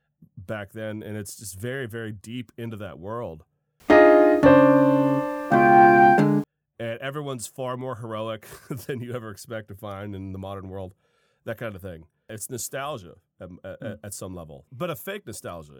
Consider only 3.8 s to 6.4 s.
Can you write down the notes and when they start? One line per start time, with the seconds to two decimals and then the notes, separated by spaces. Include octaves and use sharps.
3.90 D4 D#4 F4 G#4 D#5
4.43 C#3 D4 C5
5.52 C#2 B2 F4 G5
6.18 D3 G#3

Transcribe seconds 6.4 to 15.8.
And everyone's far more heroic than you ever expect to find in the modern world. That kind of thing. It's nostalgia Um, at, at, hmm. at some level, but a fake nostalgia.